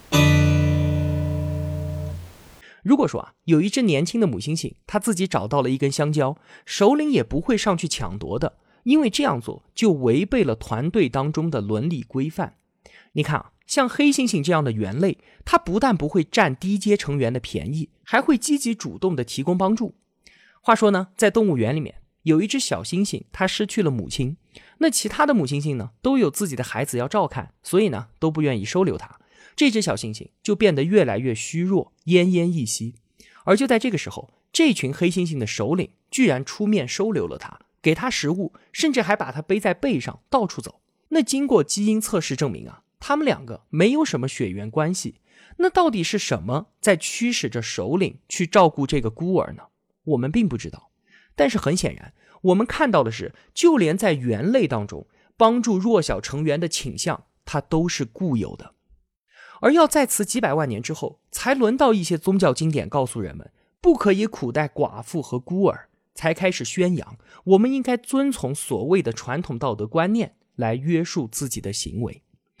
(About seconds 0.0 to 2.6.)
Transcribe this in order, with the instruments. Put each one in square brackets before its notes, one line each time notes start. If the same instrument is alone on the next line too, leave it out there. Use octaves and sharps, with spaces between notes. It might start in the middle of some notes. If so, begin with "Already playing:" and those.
[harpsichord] F2 D3 D4 B4 B5 D#6